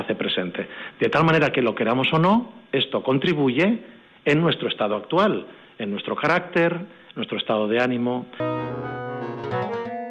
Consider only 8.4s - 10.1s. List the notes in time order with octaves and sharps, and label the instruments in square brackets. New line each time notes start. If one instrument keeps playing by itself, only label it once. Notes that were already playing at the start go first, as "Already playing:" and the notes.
Already playing: [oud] B2 [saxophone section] D#4
[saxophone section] D#2
C#3
B3
C#3
A#2
A#2
[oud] C#3
[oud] B2 [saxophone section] F#3
[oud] G#3
[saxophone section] A#3
[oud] F#3
[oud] A#3 [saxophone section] B3